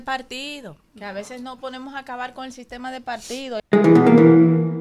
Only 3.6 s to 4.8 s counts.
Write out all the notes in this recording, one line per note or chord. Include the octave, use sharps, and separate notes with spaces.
G#3
E3
B2
A#3
E3